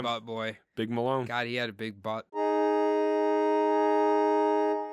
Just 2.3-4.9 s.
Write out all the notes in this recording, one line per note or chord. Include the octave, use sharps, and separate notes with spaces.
D#4 G#4 A#5